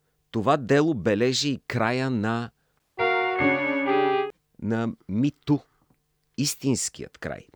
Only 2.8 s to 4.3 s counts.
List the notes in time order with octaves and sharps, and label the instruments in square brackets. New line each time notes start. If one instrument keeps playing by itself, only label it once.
[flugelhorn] F#4 [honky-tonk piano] A#4 [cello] F5
[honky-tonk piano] C#3 D4 C7 [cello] C#5
[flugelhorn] G4 [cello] G#4